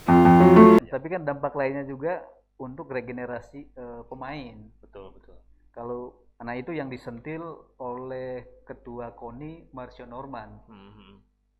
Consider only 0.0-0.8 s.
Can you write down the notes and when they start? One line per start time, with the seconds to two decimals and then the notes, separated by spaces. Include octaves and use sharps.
0.08 F2 F4
0.25 F2
0.40 F#3
0.56 A3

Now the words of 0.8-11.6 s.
ya. tapi kan dampak lainnya juga untuk regenerasi eh, pemain Betul betul. kalau nah itu yang disentil oleh ketua KONI Marcio Norman Mhm.